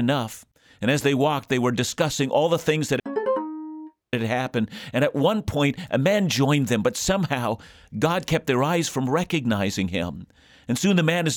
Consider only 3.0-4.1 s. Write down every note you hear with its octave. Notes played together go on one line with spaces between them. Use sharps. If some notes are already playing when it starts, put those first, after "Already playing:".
C#4
A4
C5
D#4